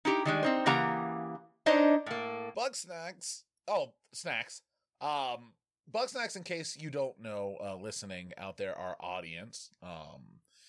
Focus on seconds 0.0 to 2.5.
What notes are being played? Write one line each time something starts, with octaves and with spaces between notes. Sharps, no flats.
D#4 E4 G4
D#3 G3 G#3
C4 D#4 C5
C#3 E3 A#3 G4 F#5 A#5
D4 D#4 C5 C#5 D#5
A2 A#3